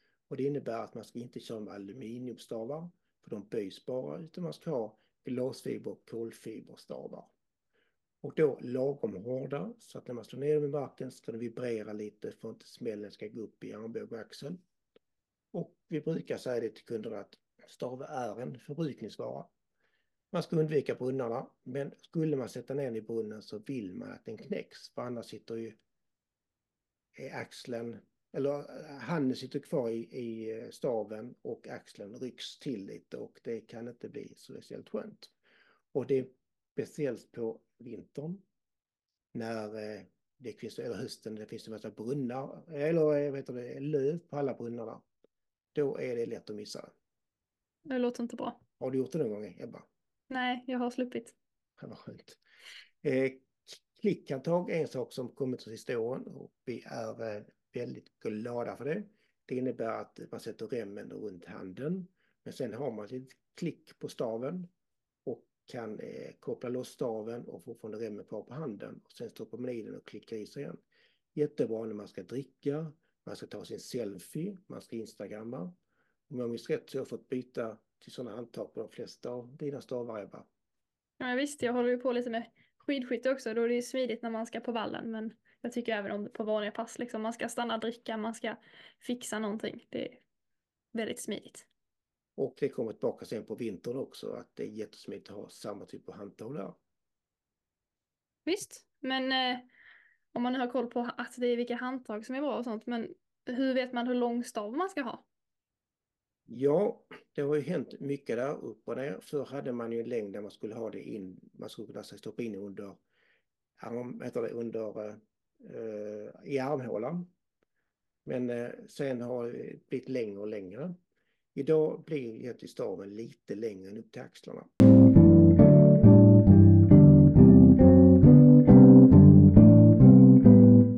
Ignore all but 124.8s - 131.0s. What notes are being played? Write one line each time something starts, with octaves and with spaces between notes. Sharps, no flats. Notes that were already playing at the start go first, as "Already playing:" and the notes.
Already playing: A2 G3 C4
F#2 E3 A3 D4
D3 F#3 A3 D4
A2 G3 D4
G2 E3 G3
E2 D3 G3 D4
E2 C3 G3
F#2 F#3 C4
D3 G3 B3 D4
C3 G3 B3 D4
F#2 D3 G3
A2 E3 A3 D4
C3 G3 B3
A2 G3 B3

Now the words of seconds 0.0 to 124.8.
Och det innebär att man ska inte köra med aluminiumstavar för de böjs bara utan man ska ha glasfiber och kolfiberstavar. Och då lagom hårda så att när man slår ner dem i marken ska de vibrera lite för att inte smällen ska gå upp i armbåge och axel. Och vi brukar säga det till kunderna att stav är en förbrukningsvara. Man ska undvika brunnarna, men skulle man sätta ner den i brunnen så vill man att den knäcks, för annars sitter ju eh, axeln, eller eh, handen sitter kvar i, i eh, staven och axeln rycks till lite och det kan inte bli så speciellt skönt. Och det är speciellt på vintern när det finns, eller hösten, det finns en massa brunnar, eller jag vet inte, löv på alla brunnarna. Då är det lätt att missa. Det låter inte bra. Har du gjort det någon gång, Ebba? Nej, jag har sluppit. Det var skönt. Eh, klickhandtag är en sak som kommit de sista åren och vi är eh, väldigt glada för det. Det innebär att man sätter remmen runt handen, men sen har man ett klick på staven kan eh, koppla loss staven och fortfarande remmen kvar på handen och sen stoppar man i den och klickar i sig igen. Jättebra när man ska dricka, man ska ta sin selfie, man ska instagramma. Om jag minns rätt så har jag fått byta till sådana handtag på de flesta av dina stavar, Ebba. Ja, visst, jag håller ju på lite med skidskytte också. Då är det ju smidigt när man ska på vallen. Men jag tycker även om det på vanliga pass, liksom, man ska stanna och dricka, man ska fixa någonting. Det är väldigt smidigt. Och det kommer tillbaka sen på vintern också, att det är jättesmidigt att ha samma typ av handtag där. Visst, men eh, om man nu har koll på att det är vilka handtag som är bra och sånt, men hur vet man hur lång stav man ska ha? Ja, det har ju hänt mycket där upp och ner. Förr hade man ju en längd där man skulle ha det in, man skulle kunna stoppa in under, arm, heter det, under uh, i armhålan. Men uh, sen har det blivit längre och längre. Idag blir egentligen staven lite längre än upp till axlarna.